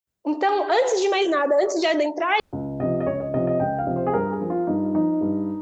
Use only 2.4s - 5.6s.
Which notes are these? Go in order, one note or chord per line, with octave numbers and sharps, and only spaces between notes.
C#2
C3 F3 D#5
D#5
C#2 C#5
D#5
C3 F3 D#5
D#5
C#2 G5
F5
C3 F3
C5
G#4
G2 A#4
G#4
F3
F4
G2 D#4
F3 D#4
G2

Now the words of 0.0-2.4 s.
Então, antes de mais nada, antes de adentrar